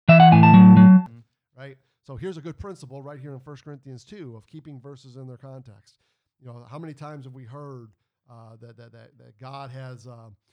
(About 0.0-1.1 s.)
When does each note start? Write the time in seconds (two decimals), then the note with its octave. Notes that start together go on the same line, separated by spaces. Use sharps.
0.09 E3 E5
0.20 F#5
0.32 A2 G#5
0.43 A5
0.54 F#3
0.77 F#3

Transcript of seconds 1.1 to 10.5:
time, right? So here's a good principle right here in 1 Corinthians two of keeping verses in their context. You know, how many times have we heard uh, that, that that that God has uh,